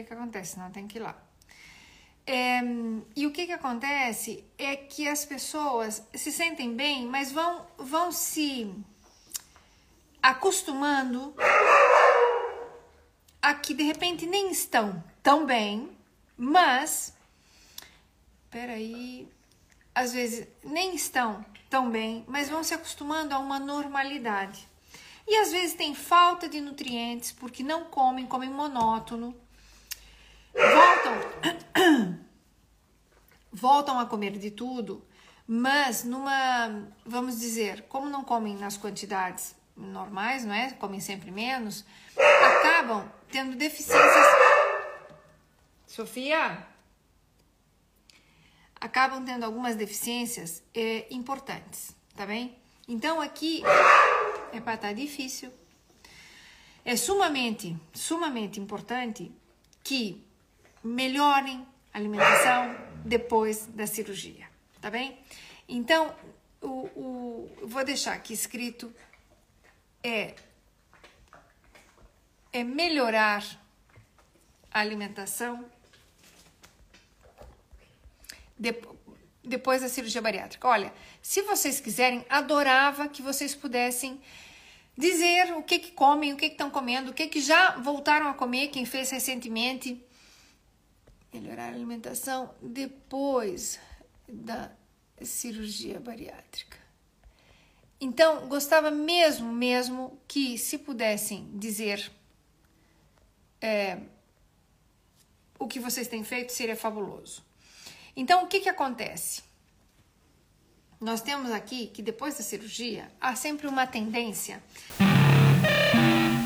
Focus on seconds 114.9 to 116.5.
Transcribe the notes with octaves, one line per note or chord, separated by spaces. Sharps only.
D#3 G3
C#3 F3
D5 D#5
A#3 E4